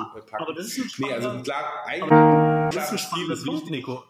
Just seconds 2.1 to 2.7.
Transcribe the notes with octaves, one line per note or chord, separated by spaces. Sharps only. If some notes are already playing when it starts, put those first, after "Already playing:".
Already playing: D#3 A#3 A#4
D#3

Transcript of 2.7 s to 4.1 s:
das ist ein spannender Punkt, wichtig. Nico.